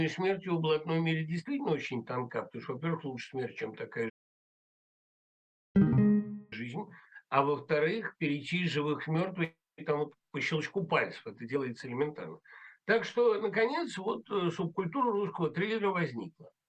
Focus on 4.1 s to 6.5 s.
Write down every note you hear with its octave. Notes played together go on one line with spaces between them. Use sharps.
G3
D#3
A#3
C3
G#3